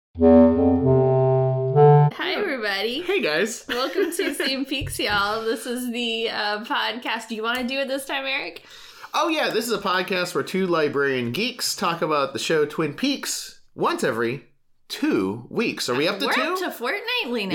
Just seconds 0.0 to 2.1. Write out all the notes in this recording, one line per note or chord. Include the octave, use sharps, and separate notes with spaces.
E2
F2
C3
D3